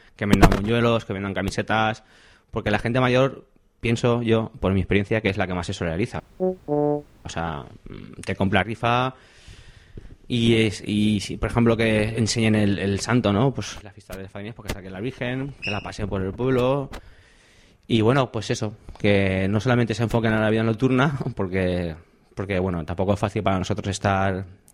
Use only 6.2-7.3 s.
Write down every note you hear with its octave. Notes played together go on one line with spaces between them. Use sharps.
F#3
D3